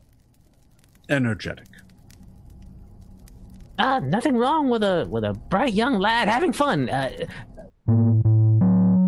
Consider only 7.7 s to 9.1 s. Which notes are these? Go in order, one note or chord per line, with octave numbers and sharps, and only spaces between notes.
A2 A#3
A2
A2 F#3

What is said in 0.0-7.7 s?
energetic. Uh, nothing wrong with a with a bright young lad having fun. Uh,